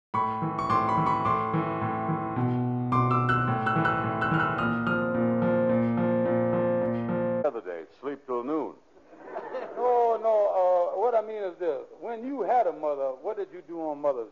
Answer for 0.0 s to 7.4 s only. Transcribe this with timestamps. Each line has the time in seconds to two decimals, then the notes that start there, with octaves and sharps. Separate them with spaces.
0.14 A2 B5 C#6
0.42 E3
0.59 C#6
0.69 A2 C6 D6
0.88 B5 C#6
0.97 E3
1.06 B5 C#6
1.25 A2 C6 D6
1.53 E3
1.81 A2
2.08 E3
2.36 B2
2.92 B2 C6 D6
3.11 D6 E6
3.29 E6 F#6
3.48 A2
3.66 E6 F#6
3.76 E3
3.85 E6 F#6
4.03 A2
4.21 E6 F#6
4.31 E3 F6
4.40 E6 F#6
4.58 A#2 D#6 F6
4.87 F3 D#6 F6
5.14 A#2
5.42 F3
5.69 A#2
5.97 F3
6.25 A#2
6.53 F3
6.81 A#2
7.09 F3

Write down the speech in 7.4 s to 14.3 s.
other day. Sleep till noon. No, no, uh, what I mean is this. When you had a mother, what did you do on Mother's